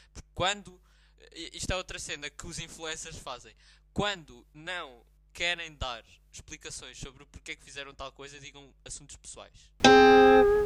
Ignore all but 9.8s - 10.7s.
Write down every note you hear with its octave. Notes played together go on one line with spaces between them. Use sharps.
C4 G#4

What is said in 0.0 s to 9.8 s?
Porque quando. Isto é outra cena que os influencers fazem. Quando não querem dar explicações sobre o porquê que fizeram tal coisa, digam assuntos pessoais.